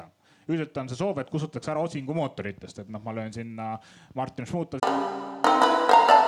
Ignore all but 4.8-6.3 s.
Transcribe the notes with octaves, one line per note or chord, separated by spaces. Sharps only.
C#3 G3
C4 D#4
E4 B4
C5 F5 A#5
D5 E5 A5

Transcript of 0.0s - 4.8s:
ära üldiselt on see soov, et kustutatakse ära otsingumootoritest, et noh, ma löön sinna Martin Šmuta